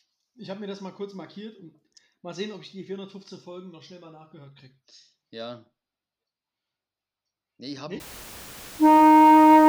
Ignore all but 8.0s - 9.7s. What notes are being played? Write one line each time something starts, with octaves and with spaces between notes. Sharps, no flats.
D#4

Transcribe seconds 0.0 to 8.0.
Ich habe mir das mal kurz markiert und mal sehen, ob ich die 415 Folgen noch schnell mal nachgehört kriege. Ja. Nee, ich habe Nee?